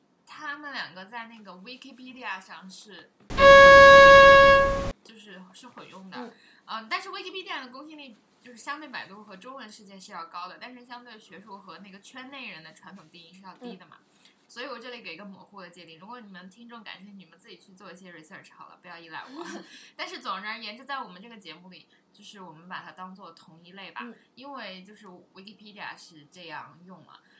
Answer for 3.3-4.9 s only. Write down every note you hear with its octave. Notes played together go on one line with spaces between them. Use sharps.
C#5